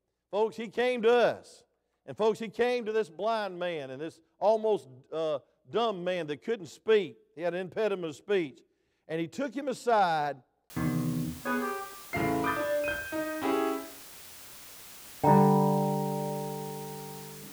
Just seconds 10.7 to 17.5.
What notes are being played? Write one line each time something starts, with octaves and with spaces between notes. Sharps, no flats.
E2 C3 D#3
B3 G#4 C#5
G4
A1 A2 C#3 F5 C7
B5 D6 D#6 G6 A6
D4
G6 D#7
D#4
C#4 E4 G4 G#4
D3 G3 G5 A#5